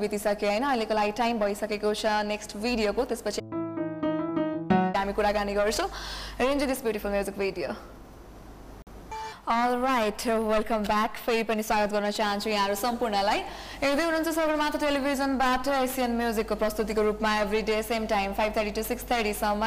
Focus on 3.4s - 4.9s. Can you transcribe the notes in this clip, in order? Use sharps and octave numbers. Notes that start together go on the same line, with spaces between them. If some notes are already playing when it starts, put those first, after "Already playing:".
Already playing: A2
E3 E4
E3 D#4
E3 D#4
E4
E3
D#4
E3
F#3 F#4